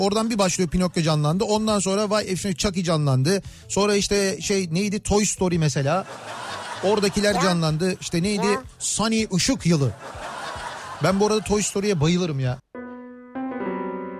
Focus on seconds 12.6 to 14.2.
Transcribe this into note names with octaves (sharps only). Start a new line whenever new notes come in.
B3
C4
B3
G3
F#3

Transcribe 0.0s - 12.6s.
Oradan bir başlıyor Pinokyo canlandı. Ondan sonra vay efsane Chucky canlandı. Sonra işte şey neydi Toy Story mesela. Oradakiler Ya. canlandı. İşte neydi? Ya. Sunny Işık Yılı. Ben bu arada Toy Story'ye bayılırım ya.